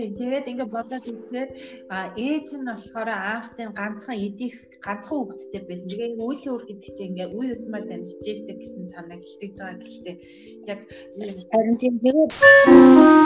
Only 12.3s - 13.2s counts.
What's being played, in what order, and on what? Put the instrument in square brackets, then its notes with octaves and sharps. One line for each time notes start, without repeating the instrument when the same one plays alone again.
[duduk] C#5 [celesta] A6
[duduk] C4 [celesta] D4 F4
[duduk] D#4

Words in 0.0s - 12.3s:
Тэгээд ингээд бодоод үзэхээр а ээж нь болохоор аавтын ганцхан эдих ганцхан хүүхэдтэй байсан. Тэгээд үүлийн үр гэдэг чинь ингээд үе удмаа дамжижээдэг гэсэн санаа гэлтэж байгаа гэлтэй. Яг харин тийм тэгээ